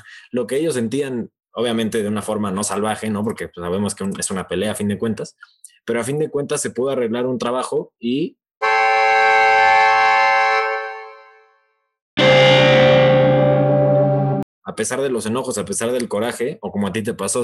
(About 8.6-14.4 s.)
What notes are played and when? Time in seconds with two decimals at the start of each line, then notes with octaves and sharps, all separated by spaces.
8.62 A4 C#5 G5 C6
12.19 C#3 G3 D4 C5